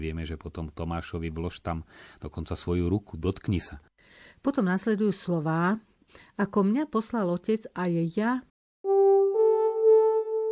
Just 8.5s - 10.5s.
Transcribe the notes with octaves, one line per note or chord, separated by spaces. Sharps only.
G4
A4
A4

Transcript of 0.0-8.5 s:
Vieme, že potom Tomášovi vlož tam dokonca svoju ruku, dotkni sa. Potom nasledujú slová, ako mňa poslal otec a je ja